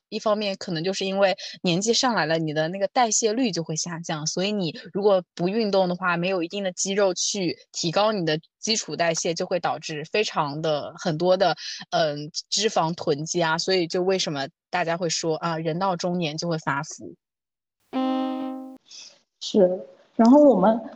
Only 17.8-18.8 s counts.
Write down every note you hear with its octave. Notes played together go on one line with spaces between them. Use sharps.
C4 D#4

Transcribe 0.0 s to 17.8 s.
一方面可能就是因为年纪上来了，你的那个代谢率就会下降，所以你如果不运动的话，没有一定的肌肉去提高你的基础代谢，就会导致非常的很多的，嗯，脂肪囤积啊。所以就为什么大家会说啊，人到中年就会发福。